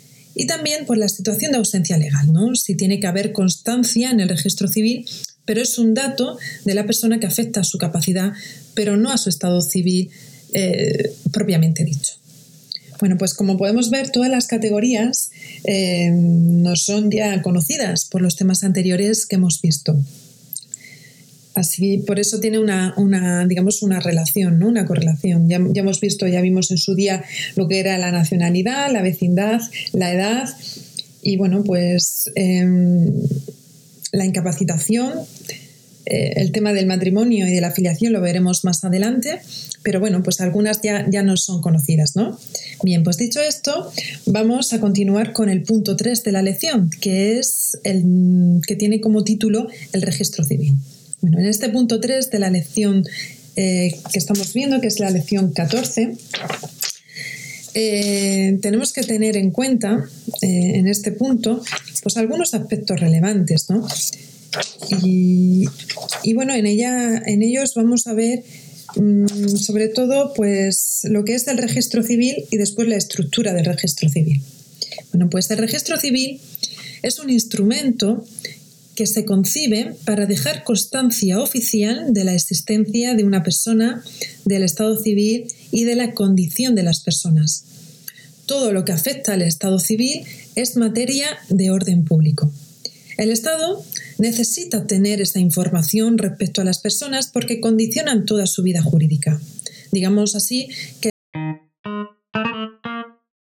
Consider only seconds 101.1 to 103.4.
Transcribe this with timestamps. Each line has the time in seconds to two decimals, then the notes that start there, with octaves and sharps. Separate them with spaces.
101.35 D#3
101.86 G#3
102.35 A3
102.45 A#3
102.53 A3
102.85 A#3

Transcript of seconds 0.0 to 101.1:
y también por la situación de ausencia legal, ¿no? si tiene que haber constancia en el registro civil, pero es un dato de la persona que afecta a su capacidad, pero no a su estado civil eh, propiamente dicho. Bueno, pues como podemos ver, todas las categorías eh, no son ya conocidas por los temas anteriores que hemos visto. Así, por eso tiene una, digamos, una relación, ¿no? una correlación. Ya, hemos visto, ya vimos en su día lo que era la nacionalidad, la vecindad, la edad y, bueno, pues em, la incapacitación, eh, el tema del matrimonio y de la afiliación lo veremos más adelante, pero bueno, pues algunas ya, ya no son conocidas, ¿no? Bien, pues dicho esto, vamos a continuar con el punto 3 de la lección, que es el que tiene como título el registro civil. Bueno, en este punto 3 de la lección eh, que estamos viendo, que es la lección 14, eh, tenemos que tener en cuenta en este punto pues algunos aspectos relevantes, ¿no? Y, bueno, en, ella, en ellos vamos a ver mm, sobre todo pues lo que es el registro civil y después la estructura del registro civil. Bueno, pues el registro civil es un instrumento que se concibe para dejar constancia oficial de la existencia de una persona, del estado civil y de la condición de las personas. Todo lo que afecta al estado civil es materia de orden público. El Estado necesita tener esa información respecto a las personas porque condicionan toda su vida jurídica. Digamos así que